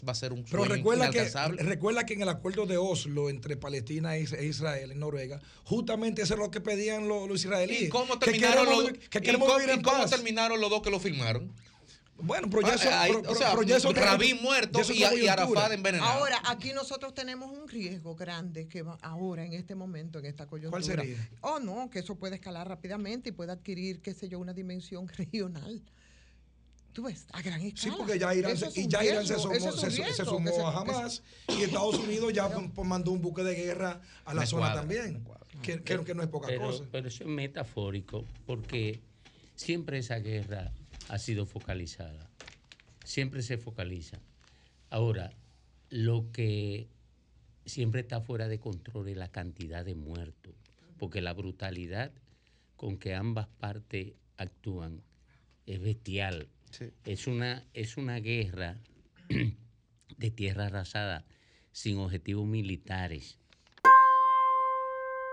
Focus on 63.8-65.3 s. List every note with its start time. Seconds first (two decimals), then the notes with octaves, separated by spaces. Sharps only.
63.85 C5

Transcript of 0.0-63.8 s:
va a ser un Pero sueño recuerda que, recuerda que en el acuerdo de Oslo entre Palestina e e Israel en Noruega, justamente eso es lo que pedían los, los israelíes. ¿Y cómo que terminaron, queremos, los, vi- que y queremos cómo- vivir en y cómo paz. terminaron los dos que lo firmaron? Bueno, pero ya Ah, ahí, pero- o pero- sea, pero ya Rabin muerto ya y, y Arafat envenenado. Ahora, aquí nosotros tenemos un riesgo grande que va ahora, en este momento, en esta coyuntura. sería? Oh, no, que eso puede escalar rápidamente y puede adquirir, qué sé yo, una dimensión regional. Tú ves, a gran escala. Sí, porque ya Irán, se- es y ya Irán se riesgo, sumó, es un se, se riesgo sumó se- a Hamas y Estados Unidos ya pues, mandó un buque de guerra a la zona cuadra, también, que, que- que no es poca pero, cosa. Pero eso es metafórico porque siempre esa guerra ha sido focalizada. Siempre se focaliza. Ahora, lo que siempre está fuera de control es la cantidad de muertos, porque la brutalidad con que ambas partes actúan es bestial. Es, una, es una guerra de tierra arrasada sin objetivos militares.